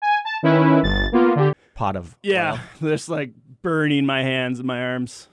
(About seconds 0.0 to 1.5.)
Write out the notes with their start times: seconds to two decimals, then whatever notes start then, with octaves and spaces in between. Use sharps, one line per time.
0.02 G#5
0.25 A5
0.43 D#3 C#4 E4 B4
0.83 G1 A6
1.12 A#3 B3 F4
1.36 D3 G4